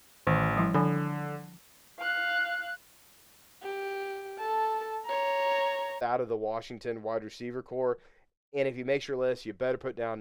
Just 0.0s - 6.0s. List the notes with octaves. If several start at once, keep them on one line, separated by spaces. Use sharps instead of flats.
A1 D#3
F3 G3 E4
D3 F3 G#5 B5
F5 F#6
G4
A4 A5
C#5 A#5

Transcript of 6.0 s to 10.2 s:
out of the Washington wide receiver corps. And if he makes your list, you better put down